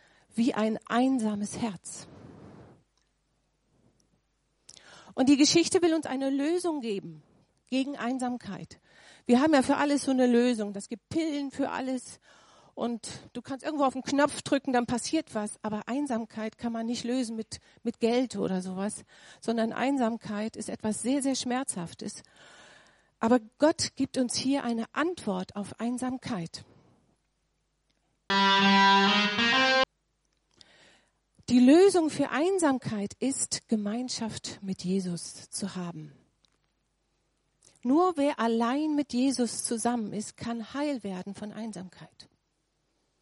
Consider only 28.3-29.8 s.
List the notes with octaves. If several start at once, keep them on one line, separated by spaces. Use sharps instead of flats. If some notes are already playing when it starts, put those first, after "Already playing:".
Already playing: G3
G3
G#3
A#3
C4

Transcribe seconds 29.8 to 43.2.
Die Lösung für Einsamkeit ist, Gemeinschaft mit Jesus zu haben. Nur wer allein mit Jesus zusammen ist, kann heil werden von Einsamkeit.